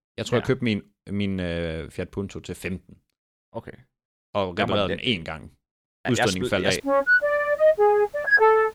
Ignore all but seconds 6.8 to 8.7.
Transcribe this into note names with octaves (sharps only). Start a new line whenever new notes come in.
C#4
F#6
D5
D#5
G#4
D5
G#6
A4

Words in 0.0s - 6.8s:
Jeg tror, ja. Jeg købte min, min uh, Fiat Punto til 15. Okay. Og var reparerede den én gang. Ja, jeg, Udstødningen spl- faldt jeg af.